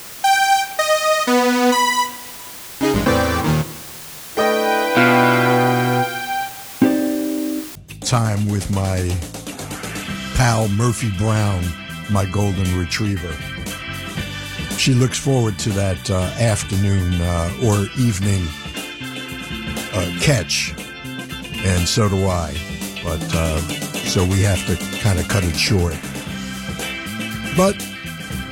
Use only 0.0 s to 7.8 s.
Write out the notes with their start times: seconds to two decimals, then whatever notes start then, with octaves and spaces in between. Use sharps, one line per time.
0.24 G5
0.79 D#5
1.27 B3
1.72 B5
2.81 C#3 D#4 G#4
2.94 A1 G2 G#3
3.06 E2 A2 E3 C4 D5 G5
3.44 D#2 A#2 D#3
4.37 A3 D4 E4 B4 D#5 G5
4.97 B2 F4 F6
6.82 C4 D#4 G4 C5 D5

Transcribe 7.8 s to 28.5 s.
time with my pal Murphy Brown, my golden retriever. She looks forward to that uh, afternoon uh, or evening uh, catch, and so do I. But uh, so we have to kind of cut it short. But